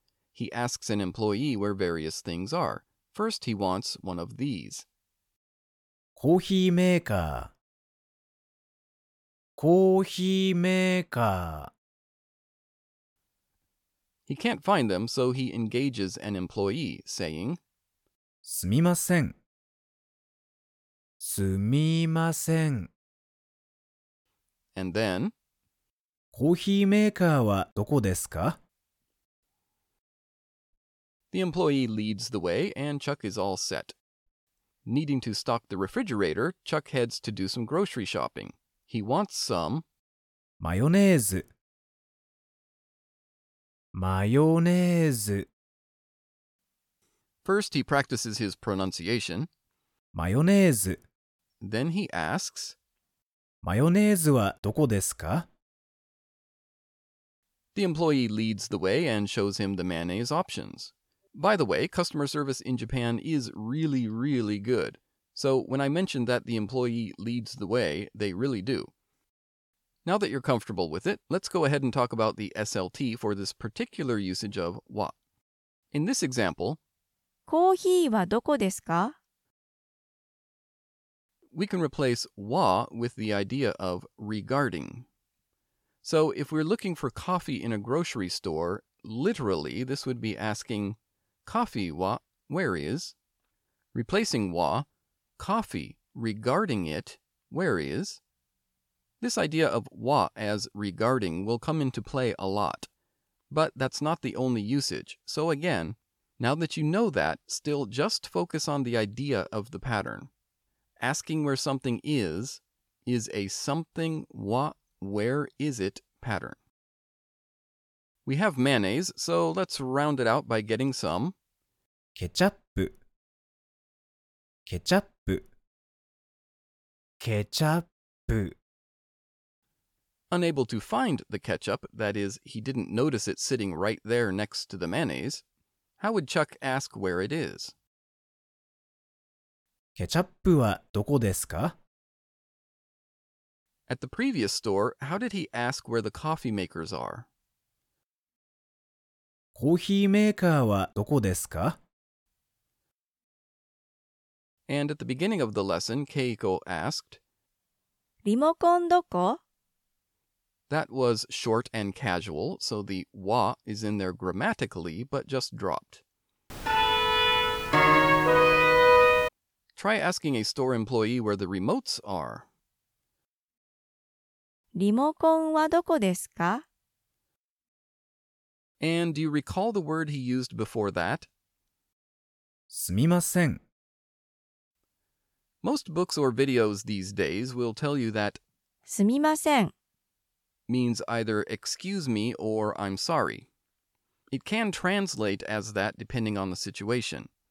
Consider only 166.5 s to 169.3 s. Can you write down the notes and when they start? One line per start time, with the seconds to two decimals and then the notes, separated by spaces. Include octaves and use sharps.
166.66 A4 B4 A5
167.73 D#3 F#4 C#5
168.27 B4 D#5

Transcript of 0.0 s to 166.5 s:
He asks an employee where various things are. First, he wants one of these. コーヒーメーカー。コーヒーメーカ He can't find them, so he engages an employee, saying, ー。すみません。すみません。and then, コーヒーメーカーはどこですか The employee leads the way, and Chuck is all set. Needing to stock the refrigerator, Chuck heads to do some grocery shopping. He wants some マヨネーズ。マヨネーズ。First, he practices his pronunciation. マヨネーズ。Then he asks, マヨネーズはどこですか The employee leads the way and shows him the mayonnaise options. By the way, customer service in Japan is really, really good. So when I mentioned that the employee leads the way, they really do. Now that you're comfortable with it, let's go ahead and talk about the SLT for this particular usage of wa. In this example, コーヒーはどこですか we can replace wa with the idea of regarding. So if we're looking for coffee in a grocery store, literally this would be asking, Coffee wa, where is? Replacing wa, coffee, regarding it, where is? This idea of wa as regarding will come into play a lot. But that's not the only usage. So again, now that you know that, still just focus on the idea of the pattern asking where something is is a something what where is it pattern. We have mayonnaise, so let's round it out by getting some. Ketchup. Ketchup. Ketchup. Unable to find the ketchup, that is, he didn't notice it sitting right there next to the mayonnaise, how would Chuck ask where it is? ケチャップはどこですか At the previous store, how did he ask where the coffee makers are? コーヒーメーカーはどこですか And at the beginning of the lesson, Keiko asked, リモコンどこ That was short and casual, so the wa is in there grammatically, but just dropped.